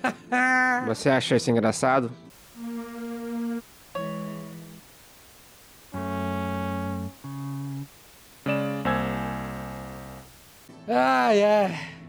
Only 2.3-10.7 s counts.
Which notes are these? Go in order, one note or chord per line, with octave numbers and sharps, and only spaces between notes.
A#3
E3 G#3 C#5
F#2 A3 C#4
C#3
C#3 G#3 D5 E7
C2 A#3 C5 G#5 E6 G#6